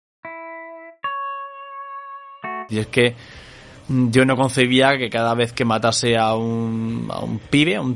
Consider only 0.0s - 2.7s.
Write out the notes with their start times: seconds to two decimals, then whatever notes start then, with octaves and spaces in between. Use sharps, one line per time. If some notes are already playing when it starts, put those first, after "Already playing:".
0.25 E4
1.04 C#5
2.44 A3 F#4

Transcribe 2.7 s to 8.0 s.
Y es que yo no concebía que cada vez que matase a un, a un pibe, a un